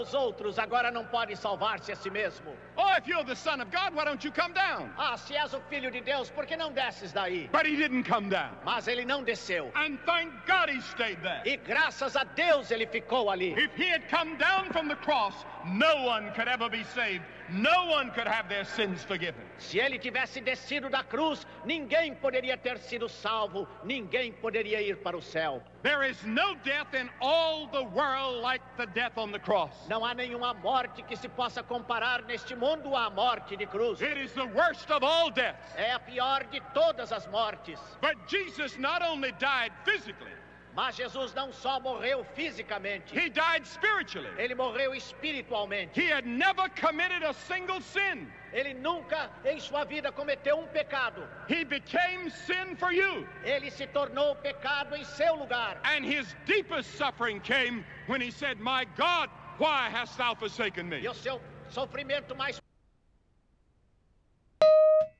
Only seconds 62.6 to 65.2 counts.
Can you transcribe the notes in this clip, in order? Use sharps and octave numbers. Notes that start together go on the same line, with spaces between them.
D#5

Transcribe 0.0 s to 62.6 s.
os outros, agora não pode salvar-se a si mesmo. Oh, if you're the Son of God, why don't you come down? Ah, se és o filho de Deus, por que não desces daí? But he didn't come down. Mas ele não desceu. And thank God he stayed there. E graças a Deus ele ficou ali. If he had come down from the cross, no one could ever be saved. No one could have their sins forgiven. Se ele tivesse descido da cruz, ninguém poderia ter sido salvo, ninguém poderia ir para o céu. There is no death in all the world like the death on the cross. Não há nenhuma morte que se possa comparar neste mundo à morte de cruz. It is the worst of all deaths. É a pior de todas as mortes. But Jesus not only died physically, Mas Jesus não só morreu fisicamente, he died spiritually. ele morreu espiritualmente. He had never committed a single sin. Ele nunca em sua vida cometeu um pecado. He became sin for you. Ele se tornou pecado em seu lugar. And his deepest suffering came when he said, My God, why hast thou forsaken me? E o seu sofrimento mais